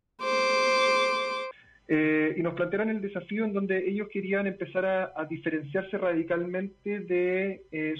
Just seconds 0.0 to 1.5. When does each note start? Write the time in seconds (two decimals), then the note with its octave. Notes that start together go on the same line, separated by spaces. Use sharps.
0.22 C5 D6